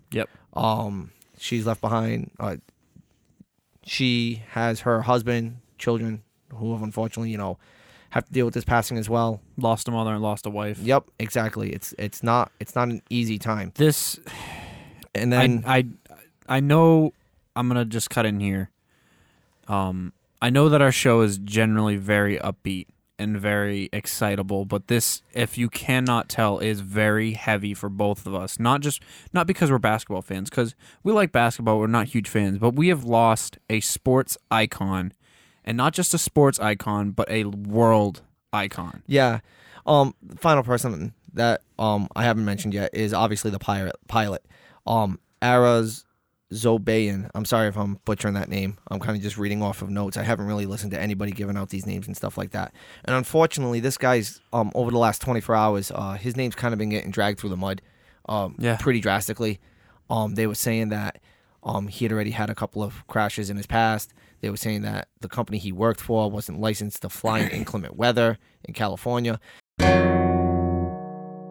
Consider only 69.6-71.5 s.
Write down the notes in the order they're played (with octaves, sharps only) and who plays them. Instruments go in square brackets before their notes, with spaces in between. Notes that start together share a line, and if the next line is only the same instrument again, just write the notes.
[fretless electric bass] F2 [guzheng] D#3 F#3